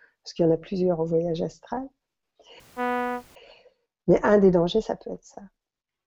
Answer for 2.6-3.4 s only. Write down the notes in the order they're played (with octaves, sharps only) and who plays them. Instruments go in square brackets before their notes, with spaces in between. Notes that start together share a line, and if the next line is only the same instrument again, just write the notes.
[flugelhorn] B3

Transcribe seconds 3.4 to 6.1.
Mais un des dangers, ça peut être ça.